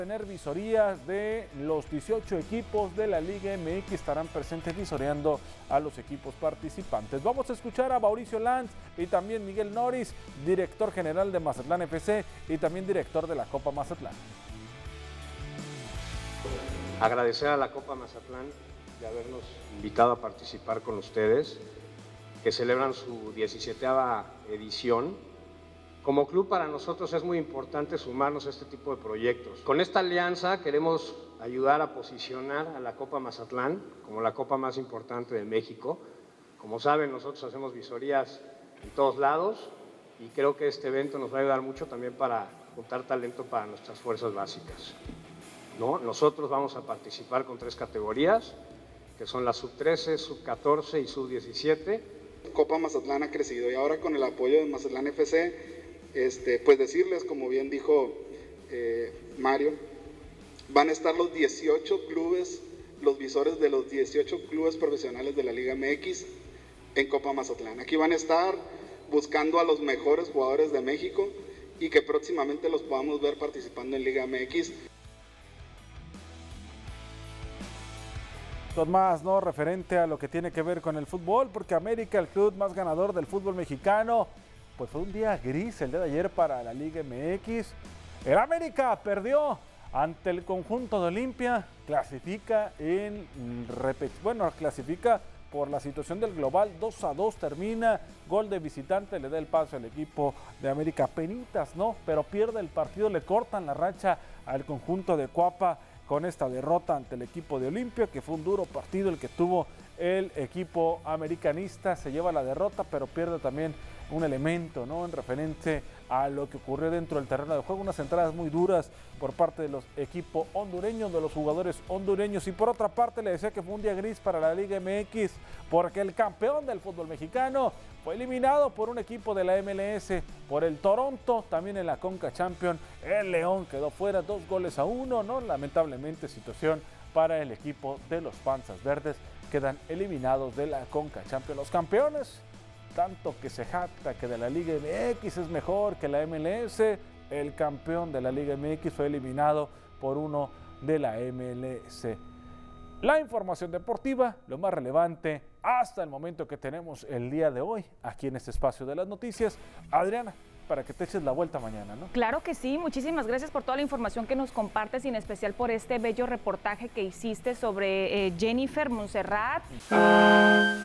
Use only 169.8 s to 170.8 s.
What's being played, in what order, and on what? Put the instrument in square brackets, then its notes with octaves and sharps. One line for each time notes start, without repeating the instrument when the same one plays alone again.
[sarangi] F3 [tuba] G#3 [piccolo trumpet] G6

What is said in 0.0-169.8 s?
tener visorías de los 18 equipos de la Liga MX, estarán presentes visoreando a los equipos participantes. Vamos a escuchar a Mauricio Lanz y también Miguel Noris, director general de Mazatlán FC y también director de la Copa Mazatlán. Agradecer a la Copa Mazatlán de habernos invitado a participar con ustedes, que celebran su 17 edición como club para nosotros es muy importante sumarnos a este tipo de proyectos. Con esta alianza queremos ayudar a posicionar a la Copa Mazatlán como la copa más importante de México. Como saben, nosotros hacemos visorías en todos lados y creo que este evento nos va a ayudar mucho también para juntar talento para nuestras fuerzas básicas. ¿No? Nosotros vamos a participar con tres categorías, que son la sub-13, sub-14 y sub-17. Copa Mazatlán ha crecido y ahora con el apoyo de Mazatlán FC este, pues decirles, como bien dijo eh, Mario, van a estar los 18 clubes, los visores de los 18 clubes profesionales de la Liga MX en Copa Mazatlán. Aquí van a estar buscando a los mejores jugadores de México y que próximamente los podamos ver participando en Liga MX. más, ¿no? Referente a lo que tiene que ver con el fútbol, porque América, el club más ganador del fútbol mexicano, pues fue un día gris el día de ayer para la Liga MX. El América perdió ante el conjunto de Olimpia, clasifica en bueno, clasifica por la situación del global 2 a 2 termina, gol de visitante, le da el paso al equipo de América Penitas, ¿no? Pero pierde el partido, le cortan la racha al conjunto de Cuapa con esta derrota ante el equipo de Olimpia, que fue un duro partido el que tuvo el equipo americanista, se lleva la derrota, pero pierde también un elemento ¿no? en referente a lo que ocurrió dentro del terreno de juego, unas entradas muy duras por parte de los equipos hondureños, de los jugadores hondureños. Y por otra parte le decía que fue un día gris para la Liga MX, porque el campeón del fútbol mexicano fue eliminado por un equipo de la MLS, por el Toronto, también en la Conca Champion. El León quedó fuera, dos goles a uno, ¿no? Lamentablemente situación para el equipo de los Panzas Verdes, quedan eliminados de la Conca Champion. Los campeones tanto que se jacta que de la Liga MX es mejor que la MLS, el campeón de la Liga MX fue eliminado por uno de la MLS. La información deportiva, lo más relevante hasta el momento que tenemos el día de hoy aquí en este espacio de las noticias. Adriana, para que te eches la vuelta mañana, ¿no? Claro que sí, muchísimas gracias por toda la información que nos compartes y en especial por este bello reportaje que hiciste sobre eh, Jennifer Montserrat.